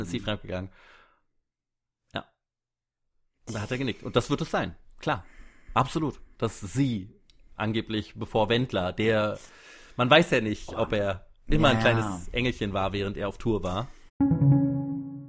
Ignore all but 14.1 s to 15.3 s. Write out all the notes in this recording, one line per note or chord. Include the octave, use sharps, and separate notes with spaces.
C#4
E3
C#3
C#4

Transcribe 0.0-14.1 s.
Mhm. ist sie fremdgegangen. Ja. Und da hat er genickt. Und das wird es sein. Klar. Absolut. Dass sie angeblich bevor Wendler, der, man weiß ja nicht, ob er immer ein Ja. kleines Engelchen war, während er auf Tour war.